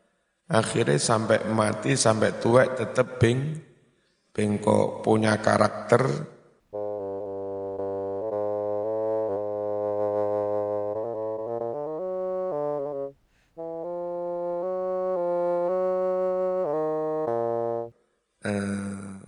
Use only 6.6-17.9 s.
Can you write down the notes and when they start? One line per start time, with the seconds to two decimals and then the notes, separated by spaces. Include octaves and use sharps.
6.73 G#2
6.99 G2
7.20 G#2
7.25 G2
7.78 G2
8.22 A2
8.31 G#2
8.84 A2
9.29 G2
9.36 G#2
10.95 A2
11.04 A#2
11.14 A2
11.38 A2
11.47 A#2
11.60 A#2
11.74 D3
11.86 D#3
11.99 F#3
12.52 D3
12.79 C#3
12.86 D3
12.93 C#3
13.58 E3
13.84 F3
14.63 F#3
15.16 F3
15.69 F#3
16.66 D3
16.73 D#3
17.27 A#2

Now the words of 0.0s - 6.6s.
akhirnya sampai mati sampai tua tetap beng bengkok punya karakter